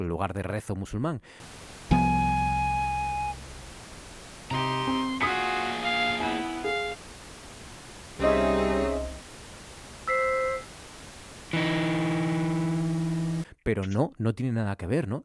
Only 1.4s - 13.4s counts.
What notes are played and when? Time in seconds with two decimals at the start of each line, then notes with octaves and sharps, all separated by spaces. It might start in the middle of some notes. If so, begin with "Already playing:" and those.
1.91 C2 F3 B3 G#5
4.51 C3 D#4 G4 A#5 C6
4.87 C4
5.21 A#2 F4 F#4 G#4 D#6 B6 C#7
5.83 F5
6.20 B3 E4 G#5
6.64 G#4 F5
8.20 C2 G3 C4 C#4 D#4 G#4 D#5 E5
10.08 C5 E6 B6 C7
11.53 E3 D#4